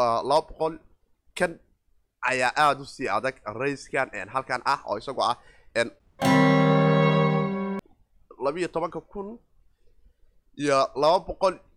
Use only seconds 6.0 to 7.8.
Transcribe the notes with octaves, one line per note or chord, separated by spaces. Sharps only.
F#2 D#3 G3 C4 C#5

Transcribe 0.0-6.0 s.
laba boqol kan ayaa aada u sii adag rayskan halkan ah oo isagoo ah